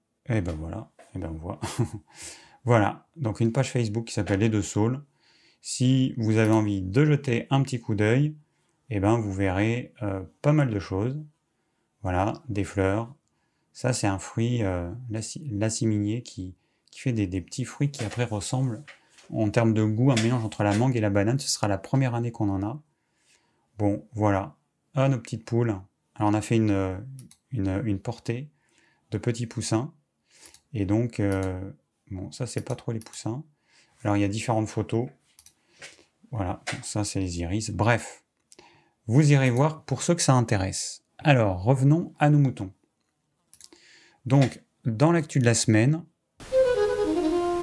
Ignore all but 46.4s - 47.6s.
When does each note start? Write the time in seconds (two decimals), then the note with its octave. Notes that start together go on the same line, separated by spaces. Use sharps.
46.52 C5
46.64 B4
46.75 G#4
46.87 B4
46.96 G#4
47.06 D#4
47.15 F4
47.22 D#4
47.30 F4